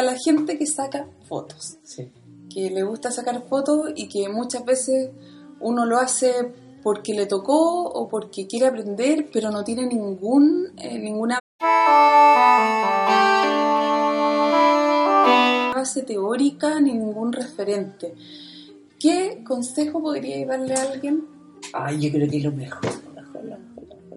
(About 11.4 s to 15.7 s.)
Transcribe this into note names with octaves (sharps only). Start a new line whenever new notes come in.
E4 A4
D4
D4
B3
A3
G3
A3 G4
D4
D4
E4
E4
G4
B3 E4